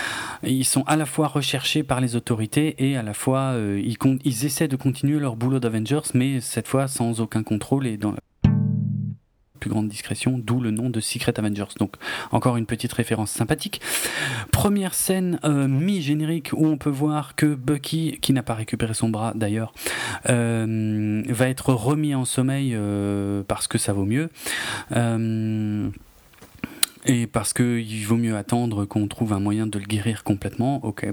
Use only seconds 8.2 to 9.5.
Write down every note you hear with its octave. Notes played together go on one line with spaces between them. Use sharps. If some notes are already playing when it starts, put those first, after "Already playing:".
A2 D3 G3 A3